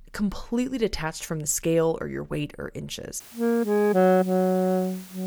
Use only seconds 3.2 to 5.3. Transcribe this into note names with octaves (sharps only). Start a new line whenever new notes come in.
A#3
G#3
F#3
F#3
F#3